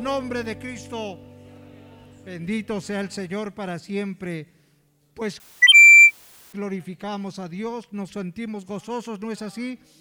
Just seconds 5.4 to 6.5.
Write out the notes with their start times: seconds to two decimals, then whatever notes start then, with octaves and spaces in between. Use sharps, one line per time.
5.62 B6
5.68 G7
5.73 D7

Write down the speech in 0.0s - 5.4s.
nombre de Cristo. Bendito sea el Señor para siempre. Pues